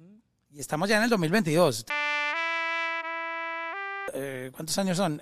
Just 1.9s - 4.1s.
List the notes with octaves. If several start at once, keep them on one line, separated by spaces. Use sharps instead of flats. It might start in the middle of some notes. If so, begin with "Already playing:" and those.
Already playing: D4
E4
E4
G4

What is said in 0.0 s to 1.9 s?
Y estamos ya en el 2022.